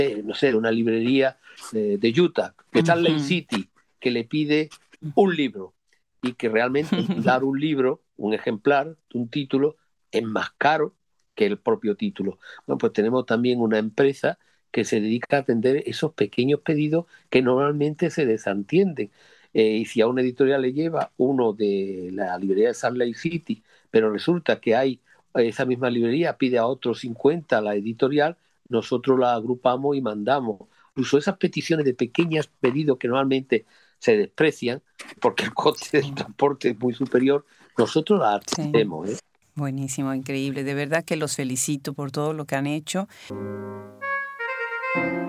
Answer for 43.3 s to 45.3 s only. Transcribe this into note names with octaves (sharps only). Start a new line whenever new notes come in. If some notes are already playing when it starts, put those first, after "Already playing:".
Already playing: G#2 G3 C4
C#5
A#4
C5
A#4
A#4
C5
C#3 F3 C4 E4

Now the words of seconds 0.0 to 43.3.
no sé, una librería eh, de Utah, que está en Lake City, que le pide un libro y que realmente dar un libro, un ejemplar, un título, es más caro que el propio título. Bueno, pues tenemos también una empresa que se dedica a atender esos pequeños pedidos que normalmente se desentienden. Eh, y si a una editorial le lleva uno de la librería de Salt Lake City, pero resulta que hay esa misma librería pide a otros 50 la editorial, nosotros la agrupamos y mandamos. Incluso esas peticiones de pequeños pedidos que normalmente se desprecian porque el coste del transporte es muy superior, nosotros la hacemos. ¿eh? Buenísimo, increíble. De verdad que los felicito por todo lo que han hecho